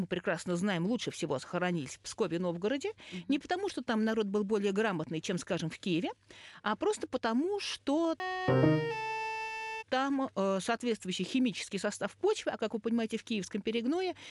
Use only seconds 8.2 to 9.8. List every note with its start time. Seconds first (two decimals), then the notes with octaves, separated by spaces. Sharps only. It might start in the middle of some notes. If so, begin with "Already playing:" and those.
Already playing: F#4
8.48 C3 C4 A#4
8.63 D#3 D#4
8.91 A4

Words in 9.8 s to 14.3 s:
там э, соответствующий химический состав почвы, а, как вы понимаете, в киевском перегное